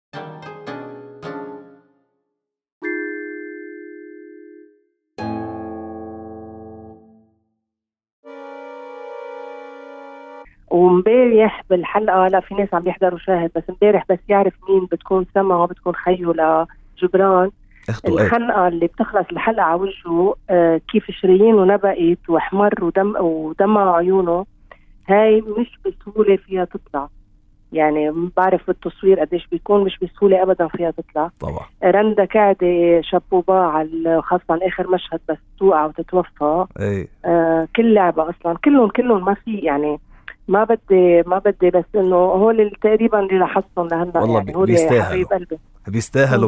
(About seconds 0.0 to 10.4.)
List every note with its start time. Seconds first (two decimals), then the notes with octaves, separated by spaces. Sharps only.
0.13 D#3 F#3 G3 A#3 G4 A5
0.42 G#4 C5
0.67 B2 C#4 D4 G#4 D#5
1.22 F3 G#3 C#4 D4
2.82 D#4 F4 G#4 G6 A6 C7
5.18 F2 A2 G#5
8.26 C#4 A#4 B4 D5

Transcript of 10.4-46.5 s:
ومبارح بالحلقة لا في ناس عم يحضروا شاهد بس امبارح بس يعرف مين بتكون سما بتكون خيو لجبران الخنقه اللي بتخلص الحلقة على وجهه آه كيف شرايينه نبقت واحمر ودم ودمع عيونه هاي مش بسهولة فيها تطلع. يعني بعرف بالتصوير قديش بيكون مش بسهولة ابدا فيها تطلع. طبعا. رندا قاعدة شابوبا على خاصة آخر مشهد بس توقع وتتوفى. إيه. آه كل لعبة أصلا كلهم كلهم ما في يعني ما بدي ما بدي بس إنه هول تقريبا اللي لاحظتهم لهلأ. والله يعني هول بيستاهلوا. قلبي. بيستاهلوا.